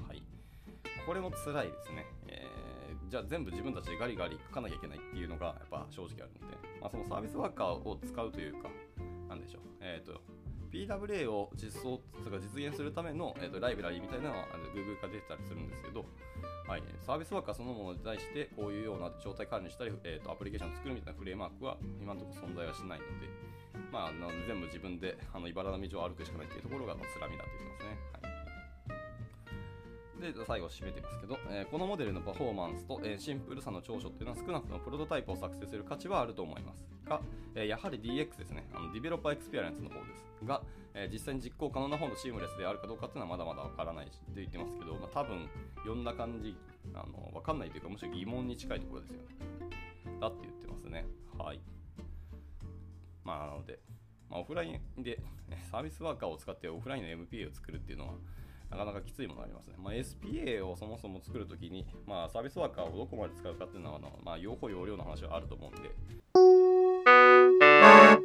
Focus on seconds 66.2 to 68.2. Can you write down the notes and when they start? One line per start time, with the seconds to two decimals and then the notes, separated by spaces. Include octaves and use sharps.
66.35 F#4
67.06 B3
67.61 D3
67.81 G#3 A3 C#5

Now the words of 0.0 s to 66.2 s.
はい。これも辛いですね。え、じゃあ全部自分たちでガリガリ書かなきゃいけないっていうのがやっぱ正直あるので、まあ、そのサービスワーカーを使うというか、なんでしょう。えっ、ー、と、PWA を実装とか実現するための、えーと、ライブラリーみたいなのは Google から出てたりするんですけど、はい、サービスワーカーそのものに対してこういうような状態管理したり、えーと、アプリケーションを作るみたいなフレームワークは今のところ存在はしないので、まあ、全部自分であの茨の道を歩くしかないというところがつらみだと言ってますね。はいで最後締めてますけど、えー、このモデルのパフォーマンスと、えー、シンプルさの長所っていうのは少なくともプロトタイプを作成する価値はあると思いますが、えー、やはり DX ですね。あの developer experience の方ですが、え実際に実行可能な方のシームレスであるかどうかっていうのはまだまだわからないと言ってますけど、まあ、多分読んだ感じ あの分かんないというかむしろ疑問に近いところですよね。だって言ってますね。はい。まあなので、まあ、オフラインで サービスワーカーを使ってオフラインの MPA を作るっていうのは なかなかきついものありますね。まあ、SPA をそもそも作るときに、まあ、サービスワーカーをどこまで使うかっていうのは、まあ、用法用量の話はあると思うんで、